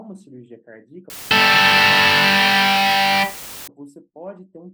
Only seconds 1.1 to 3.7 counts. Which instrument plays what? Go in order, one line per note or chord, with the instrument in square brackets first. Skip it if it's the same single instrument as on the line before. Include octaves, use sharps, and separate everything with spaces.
[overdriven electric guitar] G3 A4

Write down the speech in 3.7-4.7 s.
você pode ter um